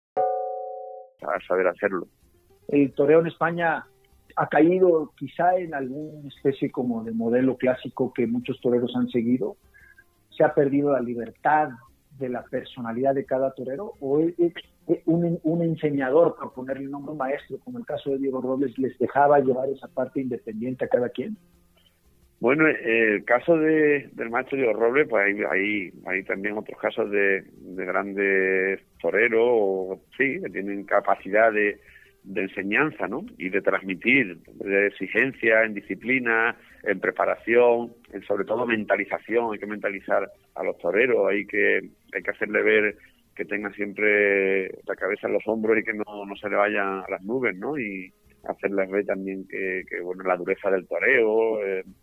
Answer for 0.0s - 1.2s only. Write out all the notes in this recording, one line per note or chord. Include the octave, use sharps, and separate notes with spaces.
A4 C5 C#5 F#5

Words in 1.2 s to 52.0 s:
saber hacerlo. El toreo en España ha caído quizá en alguna especie como de modelo clásico que muchos toreros han seguido. Se ha perdido la libertad de la personalidad de cada torero o es, un, un, enseñador, por ponerle un nombre maestro, como el caso de Diego Robles, les dejaba llevar esa parte independiente a cada quien. Bueno, el caso de, del maestro Diego Robles, pues hay, hay, también otros casos de, grandes toreros, sí, que tienen capacidad de, enseñanza, ¿no? Y de transmitir, de exigencia en disciplina, en preparación, en sobre todo mentalización. Hay que mentalizar a los toreros, hay que, hay que hacerle ver que tenga siempre la cabeza en los hombros y que no, no se le vayan a las nubes, ¿no? Y hacerles ver también que, que bueno, la dureza del toreo, eh,